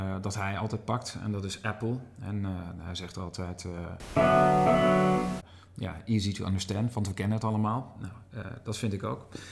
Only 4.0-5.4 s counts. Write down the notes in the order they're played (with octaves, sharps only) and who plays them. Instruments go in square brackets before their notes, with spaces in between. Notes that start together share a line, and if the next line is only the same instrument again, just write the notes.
[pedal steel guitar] D3 F#3 B3 [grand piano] E5
[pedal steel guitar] D3 F#3 B3 [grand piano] E5